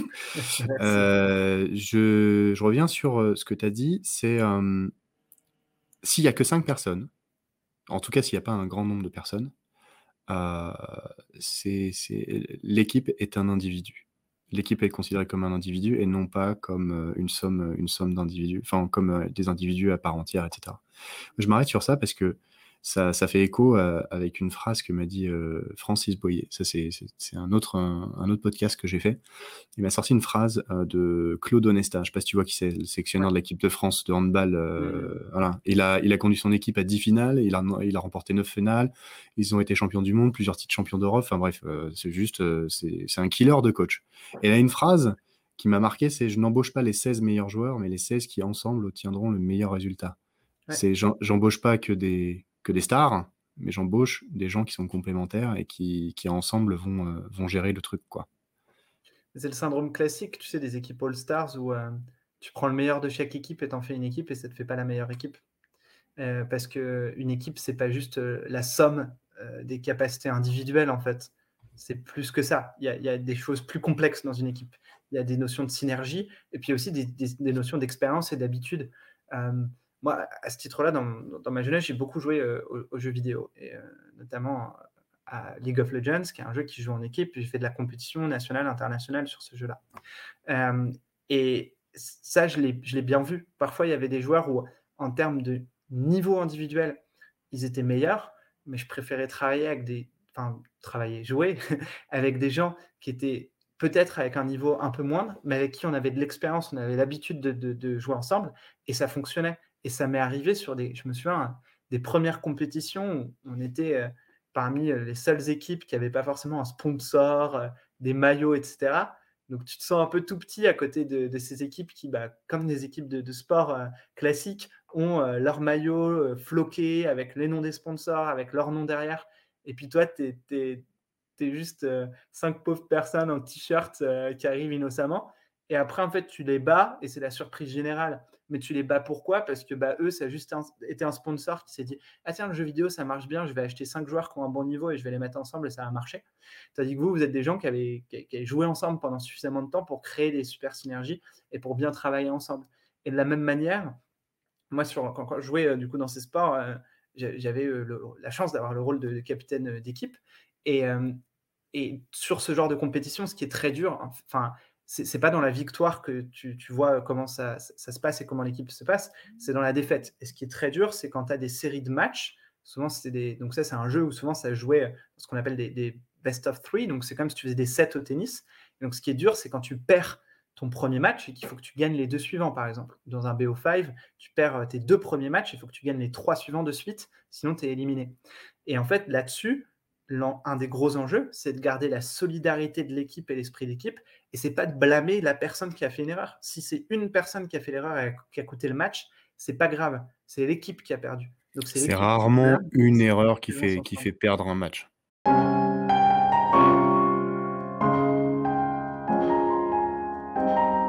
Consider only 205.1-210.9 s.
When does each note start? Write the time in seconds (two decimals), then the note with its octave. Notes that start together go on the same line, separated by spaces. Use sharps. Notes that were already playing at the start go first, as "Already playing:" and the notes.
205.26 C3 G3 C#4 G#5
205.89 G5
206.10 G5
206.32 A#5
206.53 C3 G3 C#4 F4 C#6
207.81 C#3 G#3 D#4 C6
208.45 G5
209.08 F3 G#3 C#4 F4 G#5
209.30 A#5
209.50 C6
209.72 G#5
210.35 G3 C4 D#4 G5
210.57 A#5